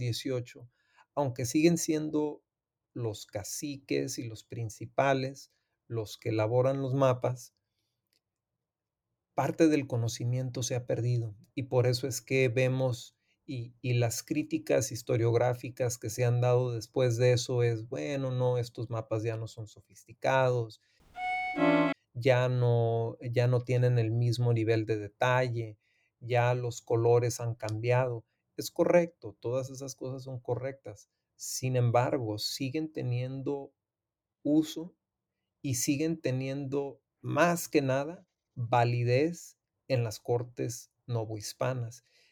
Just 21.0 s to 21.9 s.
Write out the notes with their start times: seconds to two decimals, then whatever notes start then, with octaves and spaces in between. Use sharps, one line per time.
21.17 F#5
21.57 E3 C#4 D4 F4 E5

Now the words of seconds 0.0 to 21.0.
18, aunque siguen siendo los caciques y los principales los que elaboran los mapas, parte del conocimiento se ha perdido y por eso es que vemos y, las críticas historiográficas que se han dado después de eso es, bueno, no, estos mapas ya no son sofisticados,